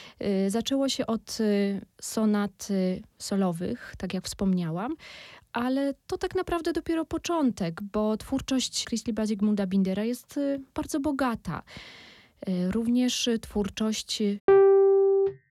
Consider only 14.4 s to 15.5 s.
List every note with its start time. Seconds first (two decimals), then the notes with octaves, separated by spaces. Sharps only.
14.48 G4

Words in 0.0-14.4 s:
E, zaczęło się od e, sonat solowych, tak jak wspomniałam, ale to tak naprawdę dopiero początek, bo twórczość Christlieba Zygmunda Bindera jest y, bardzo bogata. Y, również twórczość